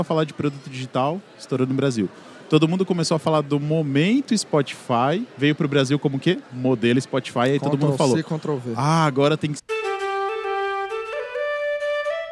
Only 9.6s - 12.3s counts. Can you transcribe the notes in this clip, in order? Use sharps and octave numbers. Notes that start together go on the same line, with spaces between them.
A4
G4
G4
A4
G4
A4
A4
D5
B4
D5
D5
D5
E5